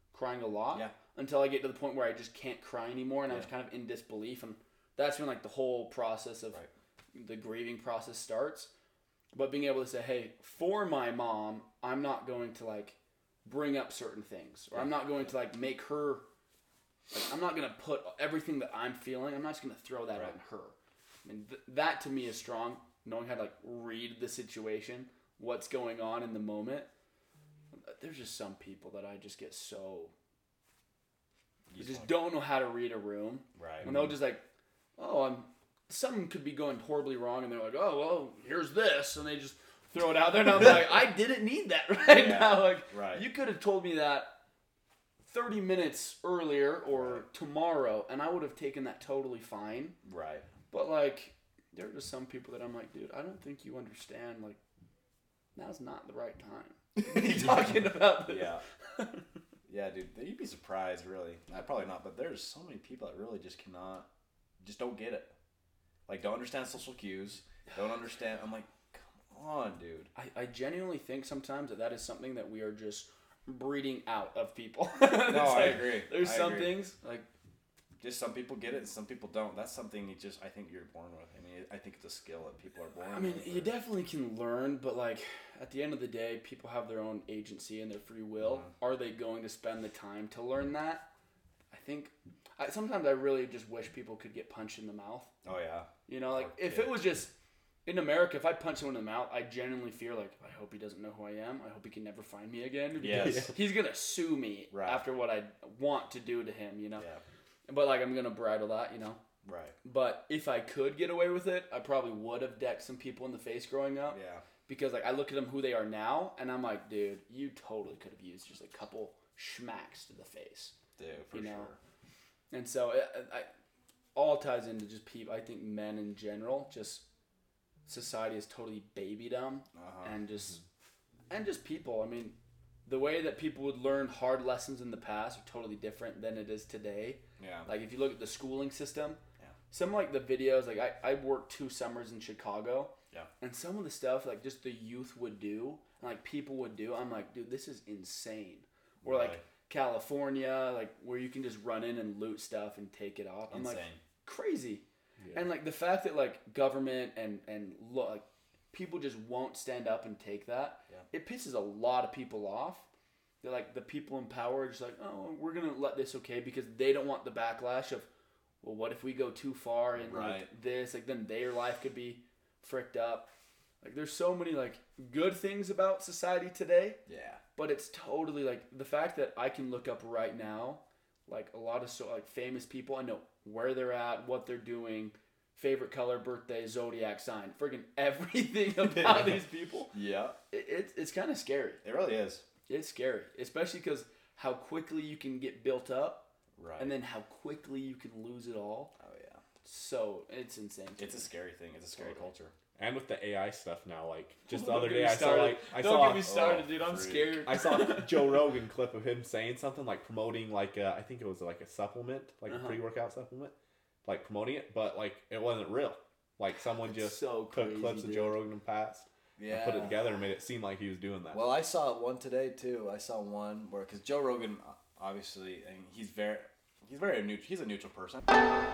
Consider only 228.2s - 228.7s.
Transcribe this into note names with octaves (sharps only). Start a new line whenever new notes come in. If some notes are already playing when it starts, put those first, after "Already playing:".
B3 G4 A4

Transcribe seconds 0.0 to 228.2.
crying a lot Yeah. until I get to the point where I just can't cry anymore and I'm just kind of in disbelief and that's when like the whole process of Right. the grieving process starts. But being able to say, hey, for my mom, I'm not going to like bring up certain things, or I'm not going to like make her. Like, I'm not going to put everything that I'm feeling. I'm not just going to throw that Right. on her. I mean, th- that to me is strong. Knowing how to like read the situation, what's going on in the moment. There's just some people that I just get so. You just don't know how to read a room. Right. And they'll just like, oh, I'm something could be going horribly wrong, and they're like, oh, well, here's this, and they just throw it out there, and I'm like, I didn't need that right Yeah, now. Like, right. you could have told me that 30 minutes earlier or Right. tomorrow, and I would have taken that totally fine. Right. But like, there are just some people that I'm like, dude, I don't think you understand. Like, now's not the right time. You talking about this? Yeah. yeah, dude. You'd be surprised, really. Nah, probably not, but there's so many people that really just cannot, just don't get it. Like, don't understand social cues. Don't understand. I'm like, come on, dude. I, I genuinely think sometimes that that is something that we are just breeding out of people. No, I like, agree. There's I some agree. things like Just some people get it, and some people don't. That's something you just, I think you're born with. I mean, I think it's a skill that people are born with. I mean, with. you definitely can learn, but like at the end of the day, people have their own agency and their free will. Mm-hmm. Are they going to spend the time to learn that? I think. I, sometimes I really just wish people could get punched in the mouth. Oh, yeah. You know, like if it was just in America, if I punch someone in the mouth, I genuinely fear like I hope he doesn't know who I am. I hope he can never find me again. Yes. he's gonna sue me Right. after what I want to do to him. You know, Yeah. But like I'm gonna bridle that. You know. Right. But if I could get away with it, I probably would have decked some people in the face growing up. Yeah. Because like I look at them who they are now, and I'm like, dude, you totally could have used just a couple schmacks to the face. Dude, for You know, sure. And so it, I, all ties into just people. I think men in general, just society is totally babied them, Uh-huh. and just and just people. I mean, the way that people would learn hard lessons in the past are totally different than it is today. Yeah. Like if you look at the schooling system, Yeah. some like the videos, like I, I worked two summers in Chicago. Yeah. And some of the stuff like just the youth would do and like people would do, I'm like, dude, this is insane. Or like California, like where you can just run in and loot stuff and take it off. I'm like crazy. Yeah. And like the fact that like government and and lo- like people just won't stand up and take that. Yeah. It pisses a lot of people off. They're like the people in power are just like, oh, we're gonna let this okay because they don't want the backlash of, well, what if we go too far and like this, like then their life could be fricked up. Like there's so many like good things about society today, Yeah. but it's totally like the fact that I can look up right now, like a lot of so like famous people. I know where they're at, what they're doing, favorite color, birthday, zodiac sign, friggin' everything about these people. Yeah. It, it's it's kind of scary. It really is. It's scary, especially because how quickly you can get built up, Right. and then how quickly you can lose it all. oh yeah. So it's insane. It's a scary thing. It's a scary Totally. culture. And with the AI stuff now, like just the other day, me I saw like I Don't saw get me started, oh, dude. I'm freak. scared. I saw a Joe Rogan clip of him saying something like promoting like uh, I think it was like a supplement, like Uh-huh. a pre-workout supplement, like promoting it, but like it wasn't real. Like someone just so took crazy, clips of. Joe Rogan in the past and put it together and made it seem like he was doing that. Well, I saw one today too. I saw one where because Joe Rogan, obviously, and he's very, he's very neutral. He's a neutral person.